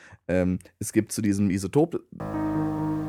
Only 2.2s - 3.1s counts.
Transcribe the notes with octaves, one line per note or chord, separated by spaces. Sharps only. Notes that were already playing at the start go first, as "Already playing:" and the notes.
Already playing: G#1
D#4
D#3
D#3